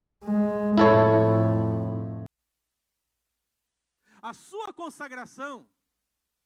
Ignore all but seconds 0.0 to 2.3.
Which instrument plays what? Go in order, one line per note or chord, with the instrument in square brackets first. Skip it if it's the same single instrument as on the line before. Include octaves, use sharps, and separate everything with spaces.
[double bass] G#3
[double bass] F2 A2 [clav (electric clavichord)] E4 A4 C#5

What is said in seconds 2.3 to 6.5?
A sua consagração